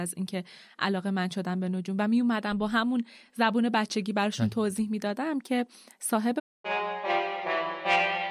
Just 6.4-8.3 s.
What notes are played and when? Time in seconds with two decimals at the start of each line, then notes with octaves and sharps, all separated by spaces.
6.64 F#3 G#3
7.04 F3 G3
7.44 E3 F#3
7.84 F3 G3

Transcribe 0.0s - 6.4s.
از اینکه علاقه من شدم به نجوم و می اومدم با همون زبون بچگی براشون. توضیح می‌دادم که صاحب